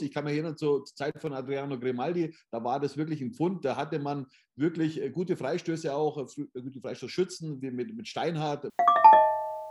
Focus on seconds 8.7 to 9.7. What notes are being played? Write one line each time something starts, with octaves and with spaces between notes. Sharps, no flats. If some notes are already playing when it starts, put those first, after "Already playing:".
F5
D6
E5
A5
D#5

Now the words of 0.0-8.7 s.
Ich kann mich erinnern zur Zeit von Adriano Grimaldi, da war das wirklich ein Pfund. Da hatte man wirklich äh, gute Freistöße auch, äh, gute Freistoßschützen, wie mit, mit Steinhardt,